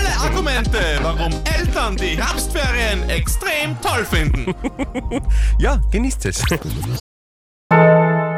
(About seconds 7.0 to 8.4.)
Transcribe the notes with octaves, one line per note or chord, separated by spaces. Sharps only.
E3 G#3 A4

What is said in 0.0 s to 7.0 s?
Argumente, warum Eltern die Herbstferien extrem toll finden. Ja, genießt es.